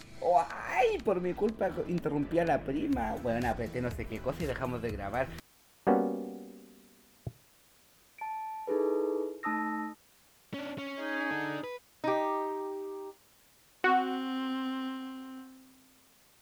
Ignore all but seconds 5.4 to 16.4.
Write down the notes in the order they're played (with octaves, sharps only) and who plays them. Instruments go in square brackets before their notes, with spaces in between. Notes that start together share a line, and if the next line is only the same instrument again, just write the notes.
[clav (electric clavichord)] G3 A#3 B3 C#4 F#4
[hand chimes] A5 D7
D#4 E4 G#4 A4 B4
A3 D#4 A5 D#6 E6 A#6
[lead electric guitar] C#4 D4
C#4
[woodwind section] D#4 G#4
[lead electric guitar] D4 A4
B4
[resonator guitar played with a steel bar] D#4 G4
[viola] C4 [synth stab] F#4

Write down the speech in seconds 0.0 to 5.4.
Oh, ay, por mi culpa interrumpí a la prima. Bueno, apreté no sé qué cosa y dejamos de grabar.